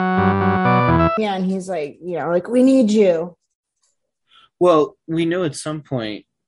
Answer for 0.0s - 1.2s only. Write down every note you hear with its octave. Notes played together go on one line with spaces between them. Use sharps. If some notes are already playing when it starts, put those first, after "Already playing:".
Already playing: F#3
G2
F#3
B2 D5
E2
E5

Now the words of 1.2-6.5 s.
Yeah, and he's like, you know, like we need you. Well, we know at some point